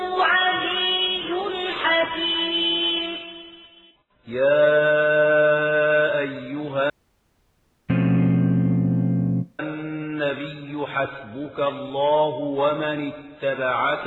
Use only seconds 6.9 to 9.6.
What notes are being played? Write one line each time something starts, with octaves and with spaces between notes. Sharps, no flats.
B2 F3 A3 C4 C#4